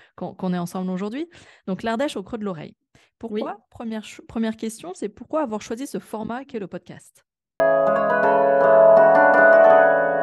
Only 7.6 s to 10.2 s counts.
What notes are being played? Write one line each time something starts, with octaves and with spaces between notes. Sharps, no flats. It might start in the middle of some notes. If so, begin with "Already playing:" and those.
Already playing: C#3 E3 G#4
G#3
C#5
B4
C#3 A4
E3 G#3
C#3 F#4
D4
E3 G#3 D4
F#4
A4
C#3 G#4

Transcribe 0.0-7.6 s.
qu'on est ensemble aujourd'hui. Donc, l'Ardèche au creux de l'oreille. Pourquoi? Première, première question, c'est pourquoi avoir choisi ce format qu'est le podcast?